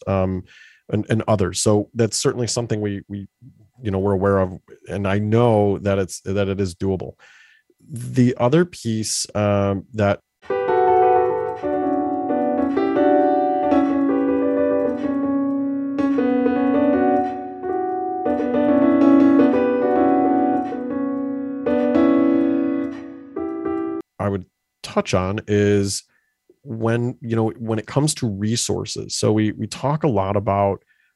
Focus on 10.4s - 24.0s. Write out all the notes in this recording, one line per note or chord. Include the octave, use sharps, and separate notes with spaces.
G4 B4
F#4 A4
F#4 A4
G4 B4
F#4 A4
F#4 A4
D4 F#4
D4
C#4 E4
C#4
B3 D4
C#4 E4
E4 G4
D4 F#4
D4
C#4 E4
C#4
G4 B4
G4 B4
B4 D5
B4 D5
G4 B4
B3 D4
C#4
C#4
C#4
B3
B3
C#4
B3 D4
D4 F#4
F#4
E4 G4
B3 D4
B3
B3 D4
C#4 E4
C#4 E4
C#4 E4
C#4
B3 D4
G4 B4
D4 F#4
C#4 E4
B3 D4
C#4
B3
C#4
B3 D4
C#4 E4
E4 G4
E4 G4